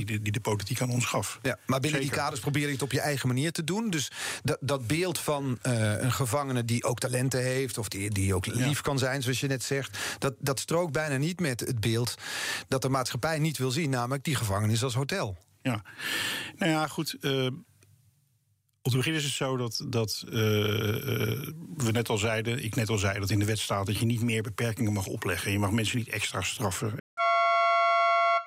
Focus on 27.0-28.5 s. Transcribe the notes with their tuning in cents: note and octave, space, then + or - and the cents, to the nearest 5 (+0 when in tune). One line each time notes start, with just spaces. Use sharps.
F5 -40 C#6 -5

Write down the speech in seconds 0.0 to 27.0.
die, de, die de politiek aan ons gaf. Ja, maar binnen Zeker. die kaders probeer je het op je eigen manier te doen. Dus dat, dat beeld van uh, een gevangene die ook talenten heeft... of die, die ook lief ja. kan zijn, zoals je net zegt... Dat, dat strookt bijna niet met het beeld dat de maatschappij niet wil zien... namelijk die gevangenis als hotel. Ja, nou ja, goed... Uh, op het begin is het zo dat, dat uh, we net al zeiden, ik net al zei, dat in de wet staat dat je niet meer beperkingen mag opleggen. Je mag mensen niet extra straffen.